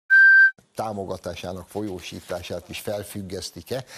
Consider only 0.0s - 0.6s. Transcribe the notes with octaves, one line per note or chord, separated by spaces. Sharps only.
G6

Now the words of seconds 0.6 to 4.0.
támogatásának folyósítását is felfüggesztik-e,